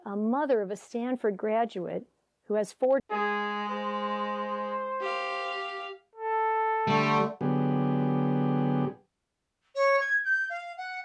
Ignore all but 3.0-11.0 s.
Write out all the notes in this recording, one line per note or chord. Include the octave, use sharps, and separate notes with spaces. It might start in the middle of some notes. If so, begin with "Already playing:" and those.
G#3 G#4
C5
G4 F5
A4
D3 G3 A3
D3 F#3 B3 G4 G#4
C#5
G#6
G6
F5
F#5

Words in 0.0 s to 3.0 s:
a mother of a Stanford graduate who has four